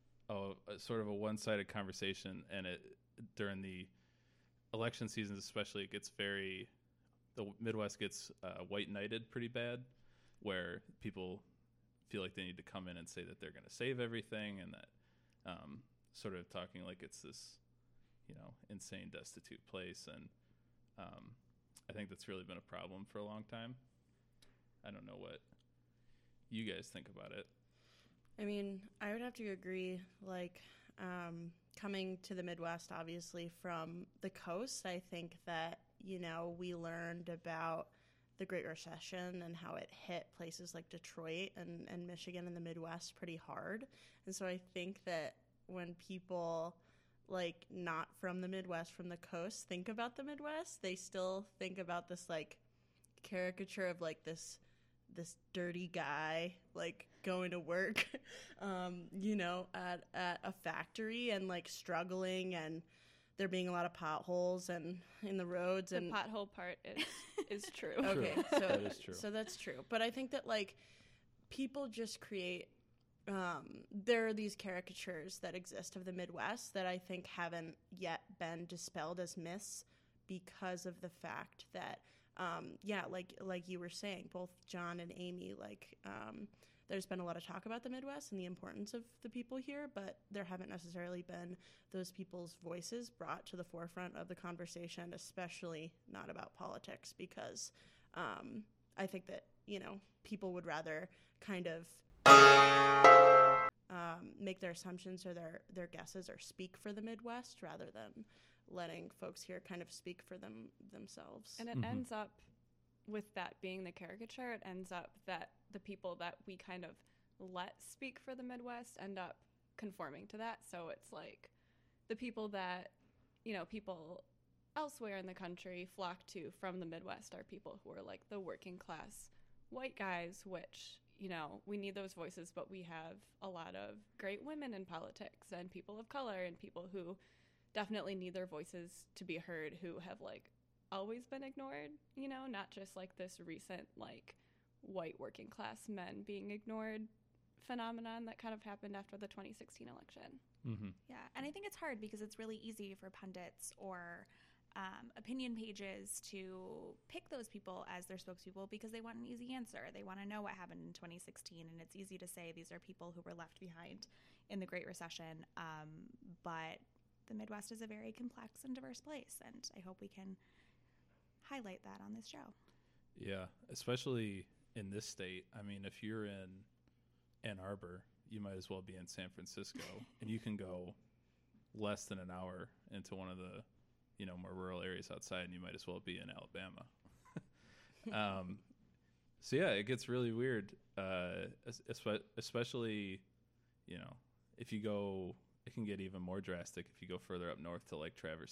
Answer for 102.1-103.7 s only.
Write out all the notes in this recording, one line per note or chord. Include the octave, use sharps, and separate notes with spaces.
C#3 A3 C#4 G#4 D#5
A4 C5 E5 F5 E6 B6